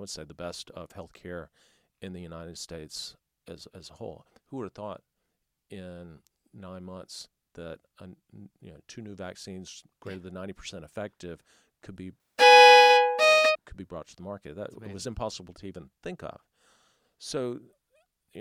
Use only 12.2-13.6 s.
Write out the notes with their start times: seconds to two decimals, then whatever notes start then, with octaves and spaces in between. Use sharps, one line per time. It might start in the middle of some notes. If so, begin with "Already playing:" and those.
12.39 B4 G#5
13.19 D#5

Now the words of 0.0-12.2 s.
would say the best of healthcare in the United States as as a whole. Who would have thought in nine months that uh, you know two new vaccines greater than ninety percent effective could be